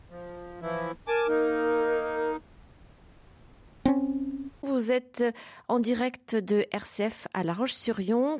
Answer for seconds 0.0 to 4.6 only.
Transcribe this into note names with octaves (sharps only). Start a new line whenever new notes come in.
F3
E3 F3 E4
A#4 G#5 A5 D6
A#3 D#4
C4 C#4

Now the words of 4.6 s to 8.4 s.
Vous êtes en direct de RCF à La Roche-sur-Yon.